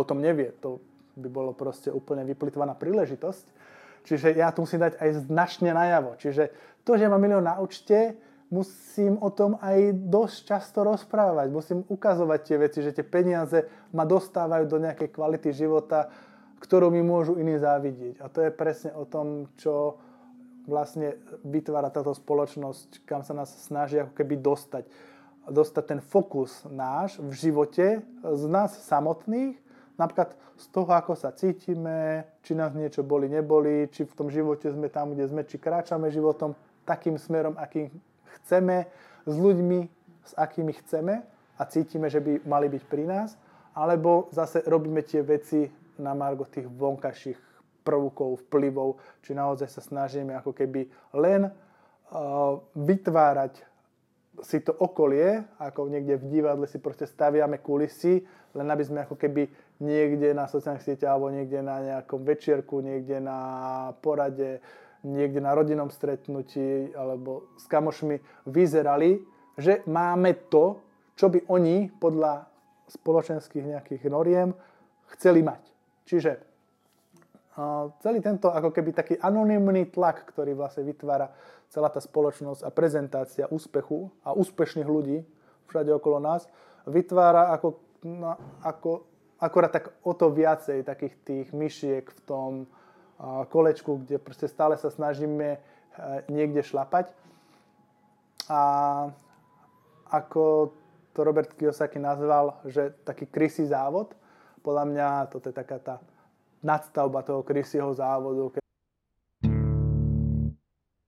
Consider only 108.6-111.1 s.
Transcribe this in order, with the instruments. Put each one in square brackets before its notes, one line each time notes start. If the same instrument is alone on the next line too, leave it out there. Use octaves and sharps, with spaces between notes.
[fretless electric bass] D2 A2